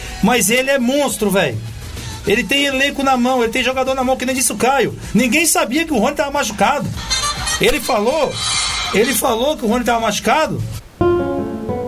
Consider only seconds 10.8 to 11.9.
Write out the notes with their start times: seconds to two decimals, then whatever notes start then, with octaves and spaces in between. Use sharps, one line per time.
11.01 F4
11.20 C#4
11.38 A3
11.69 B3